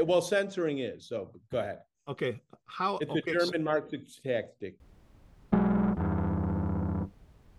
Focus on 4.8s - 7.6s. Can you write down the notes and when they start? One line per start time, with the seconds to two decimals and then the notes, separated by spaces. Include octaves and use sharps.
5.52 B1 F#3 G#3
5.97 E2 G2